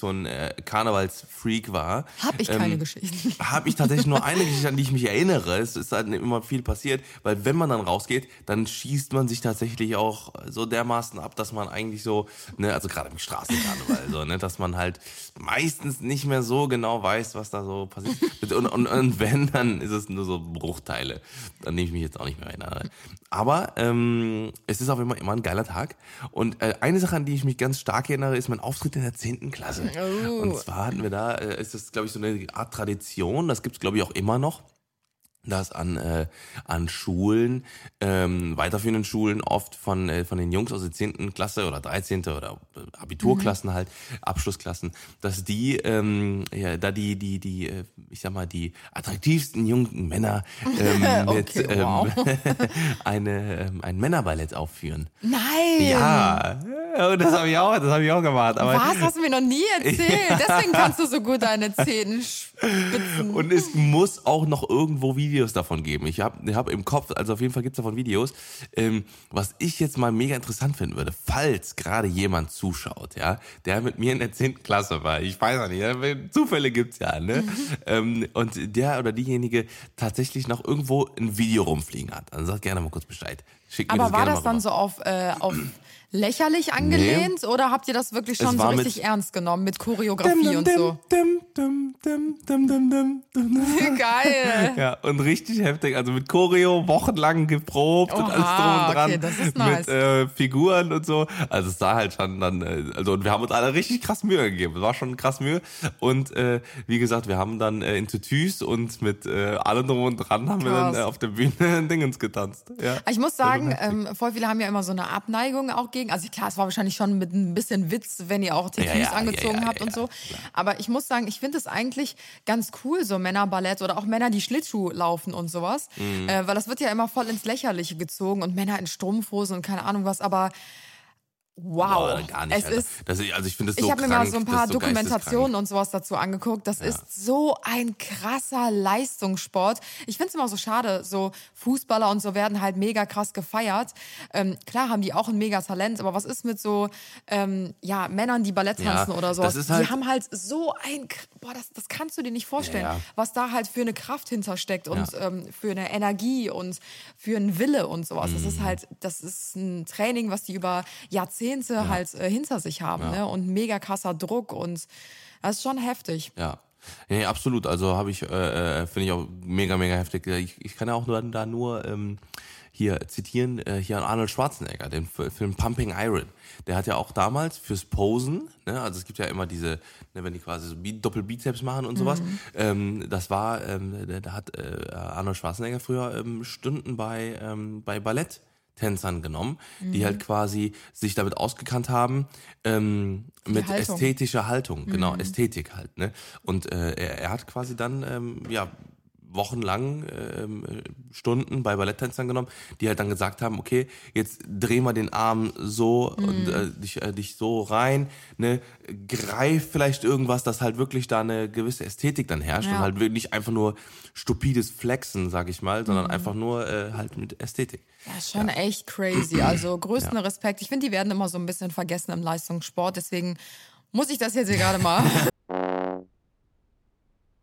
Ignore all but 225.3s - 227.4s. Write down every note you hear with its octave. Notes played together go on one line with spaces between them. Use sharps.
F#2